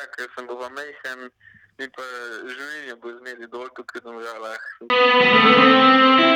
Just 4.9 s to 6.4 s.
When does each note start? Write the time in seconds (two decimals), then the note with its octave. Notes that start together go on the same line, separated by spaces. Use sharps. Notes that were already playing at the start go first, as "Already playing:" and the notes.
Already playing: B3
5.21 B3
5.34 A3
5.46 B3
5.58 C4
6.19 E4